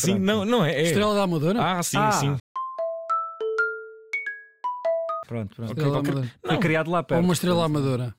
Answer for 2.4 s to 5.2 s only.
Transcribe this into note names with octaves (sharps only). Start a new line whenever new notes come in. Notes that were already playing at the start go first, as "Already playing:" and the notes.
C6
E5
E6
A4
F6
C#7
G#6
B5
E5
D#6